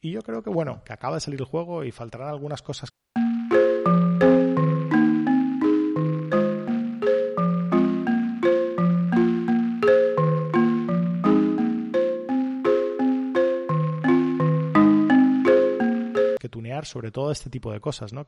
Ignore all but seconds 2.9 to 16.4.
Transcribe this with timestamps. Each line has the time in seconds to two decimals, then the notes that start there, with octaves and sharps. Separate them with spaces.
3.16 A#3
3.51 F4 G#4 C5
3.86 F3
4.21 C4 G#4 C5
4.57 D#3
4.91 A#3 D#4
5.27 C4
5.61 D#4 G#4
5.96 D#3
6.32 G#3 F4 C5
6.67 A#3
7.02 G#4 C5
7.37 F3
7.72 G#3 C4 F4
8.07 A#3
8.43 F4 C5
8.78 F3
9.12 A#3 F4
9.48 A#3
9.83 G#4
9.88 C5
10.18 D#3
10.54 A#3 F4
10.89 F3
11.24 G#3 C4 D#4 G#4
11.58 A#3
11.94 F4 C5
12.29 C4
12.65 F4 G#4 C5
12.99 C4
13.35 F4 C5
13.69 D#3
14.04 C4 F4
14.40 D#3
14.75 G#3 D#4
15.10 C4
15.45 F4 G#4 C5
15.80 A#3
16.15 G#4 C5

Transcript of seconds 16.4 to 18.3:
que tunear, sobre todo este tipo de cosas, ¿no?